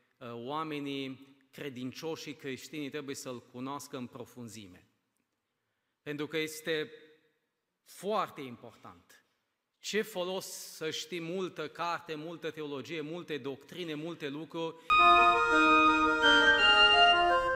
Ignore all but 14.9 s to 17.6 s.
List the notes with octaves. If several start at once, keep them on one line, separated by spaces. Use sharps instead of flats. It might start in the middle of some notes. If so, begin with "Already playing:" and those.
Already playing: D#6
F4
A#4
A#4
D#4 D#6
D#4
A#4
A#4
D4 G6
D#5
G#4 F6
D#5
F5
F4
C5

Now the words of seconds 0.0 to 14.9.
uh, oamenii credincioși și creștinii trebuie să-l cunoască în profunzime. Pentru că este foarte important. Ce folos să știi multă carte, multă teologie, multe doctrine, multe lucruri